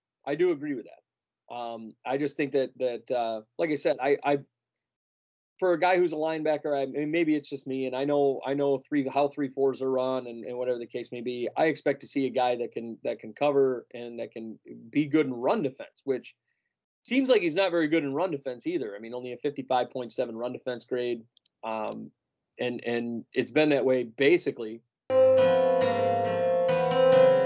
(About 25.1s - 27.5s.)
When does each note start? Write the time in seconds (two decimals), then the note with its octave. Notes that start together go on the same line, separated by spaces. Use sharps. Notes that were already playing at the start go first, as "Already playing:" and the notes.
Already playing: G#2 C4
25.37 F3 A3 B3
25.81 G#2 A#3
26.24 F3 A3
26.68 E2 B3
26.91 C4
27.12 C#3 F#3 B3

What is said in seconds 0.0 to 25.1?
I do agree with that. Um, I just think that that uh, like I said, I, I for a guy who's a linebacker, I mean, maybe it's just me, and I know I know three how three fours are run, and, and whatever the case may be. I expect to see a guy that can that can cover and that can be good in run defense, which seems like he's not very good in run defense either. I mean, only a fifty five point seven run defense grade, um, and and it's been that way basically